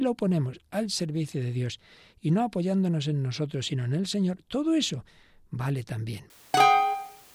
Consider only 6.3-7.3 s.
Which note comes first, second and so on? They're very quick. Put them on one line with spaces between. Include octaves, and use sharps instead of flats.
F#5 G#4 G5